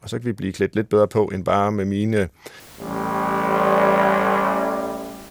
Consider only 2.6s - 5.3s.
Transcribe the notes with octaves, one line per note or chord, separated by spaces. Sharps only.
A1 G3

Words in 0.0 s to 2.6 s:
Og så kan vi blive klædt lidt bedre på, end bare med mine